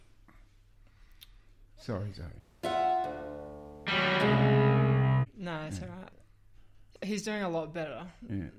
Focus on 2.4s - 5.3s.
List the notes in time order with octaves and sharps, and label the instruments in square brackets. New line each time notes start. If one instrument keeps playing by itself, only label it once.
[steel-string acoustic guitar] F4 E5 F#5
D2
[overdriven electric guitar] F#3 G3
[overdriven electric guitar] C2 [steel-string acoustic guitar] C#3 G#3